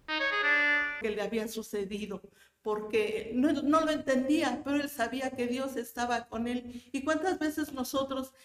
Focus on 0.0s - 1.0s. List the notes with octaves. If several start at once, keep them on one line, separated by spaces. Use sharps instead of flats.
D#4
C#5
G#4
D4